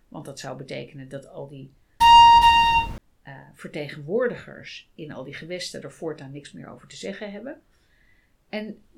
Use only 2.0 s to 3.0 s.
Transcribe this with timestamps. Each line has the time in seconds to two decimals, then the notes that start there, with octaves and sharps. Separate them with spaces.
2.01 A#5
2.42 A#5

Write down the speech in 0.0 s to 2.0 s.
Want dat zou betekenen dat al die